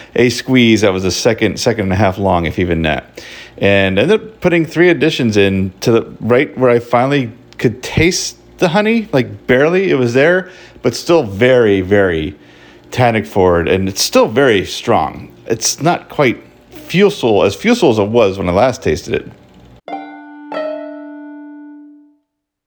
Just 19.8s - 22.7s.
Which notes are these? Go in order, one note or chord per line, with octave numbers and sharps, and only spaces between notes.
D4 F5 G5
D#5 E5 A5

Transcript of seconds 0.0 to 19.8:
a squeeze that was a second second and a half long if even that and ended up putting three additions in to the right where i finally could taste the honey like barely it was there but still very very tannic forward and it's still very strong it's not quite fusel as fusel as it was when i last tasted it